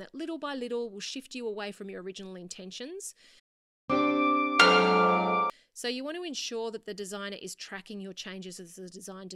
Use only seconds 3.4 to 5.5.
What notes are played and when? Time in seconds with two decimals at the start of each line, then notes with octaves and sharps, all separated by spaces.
3.90 C4 D4 G4 D6
4.60 F2 G#2 F#3 F6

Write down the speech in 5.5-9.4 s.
So you want to ensure that the designer is tracking your changes as the design